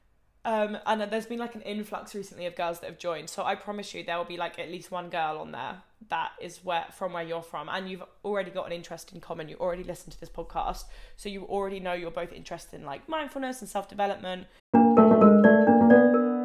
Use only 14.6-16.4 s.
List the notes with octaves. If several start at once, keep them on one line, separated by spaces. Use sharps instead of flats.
A#3 D4
A3 A#4
A3
G#3 A#4
A3 D5
A#3 D4
A#3
B3 D5
A#4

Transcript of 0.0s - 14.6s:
Um, and there's been like an influx recently of girls that have joined. So I promise you, there will be like at least one girl on there that is where from where you're from, and you've already got an interest in common. You already listened to this podcast, so you already know you're both interested in like mindfulness and self development.